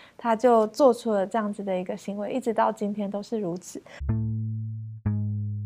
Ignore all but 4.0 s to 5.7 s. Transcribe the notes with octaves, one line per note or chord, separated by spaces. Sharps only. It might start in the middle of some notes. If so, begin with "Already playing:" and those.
Already playing: C#2
A2 A3
G#2 G#3